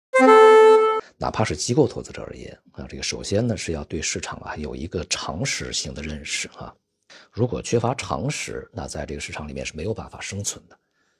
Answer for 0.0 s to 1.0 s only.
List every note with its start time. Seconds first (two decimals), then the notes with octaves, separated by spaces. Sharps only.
0.15 C5
0.21 C4
0.27 A4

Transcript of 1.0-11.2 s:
哪怕是机构投资者而言啊，这个首先呢是要对市场啊有一个常识性的认识啊。如果缺乏常识，那在这个市场里面是没有办法生存的。